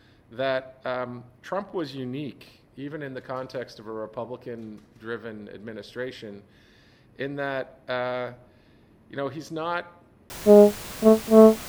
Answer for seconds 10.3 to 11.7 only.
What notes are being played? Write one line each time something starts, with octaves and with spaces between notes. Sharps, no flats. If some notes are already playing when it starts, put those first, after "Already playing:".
G#3
A3
A3